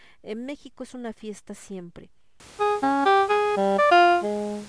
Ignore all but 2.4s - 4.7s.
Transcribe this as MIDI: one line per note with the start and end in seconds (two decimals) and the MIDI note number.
2.60 2.75 68
2.82 3.05 61
3.05 3.23 67
3.29 3.53 68
3.57 3.76 55
3.79 3.90 74
3.91 4.17 65
4.23 4.61 56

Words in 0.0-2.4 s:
en México es una fiesta siempre.